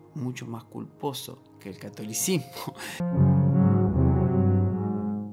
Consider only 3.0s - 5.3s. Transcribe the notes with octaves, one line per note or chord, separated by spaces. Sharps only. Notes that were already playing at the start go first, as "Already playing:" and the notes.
Already playing: F3
F#2 C#3
G#2 F#3
E2 C3 F#3
G2
G#2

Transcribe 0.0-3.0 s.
mucho más culposo que el catolicismo,